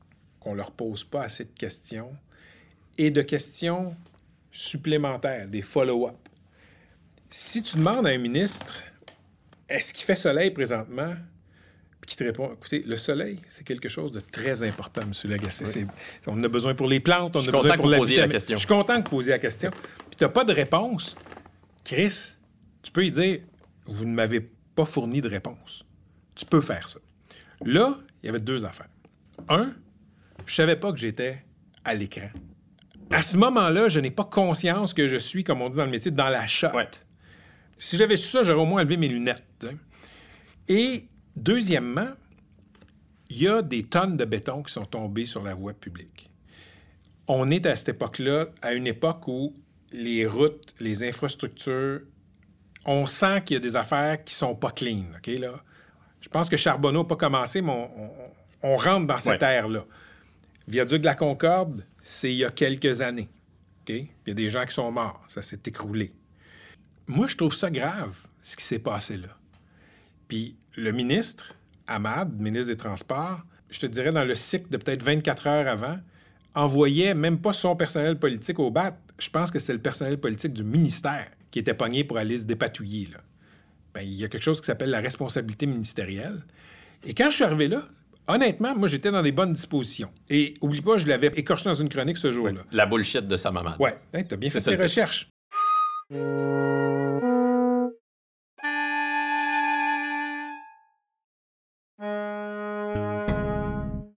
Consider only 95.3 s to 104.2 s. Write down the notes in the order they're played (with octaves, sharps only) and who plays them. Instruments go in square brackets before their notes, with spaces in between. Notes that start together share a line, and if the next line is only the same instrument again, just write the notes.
[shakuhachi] D#6
[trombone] C#3 [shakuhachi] A#4
[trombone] B3
[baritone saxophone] D4 [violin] G#5 A5
[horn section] G#3
[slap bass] G#2
D1 C2 E3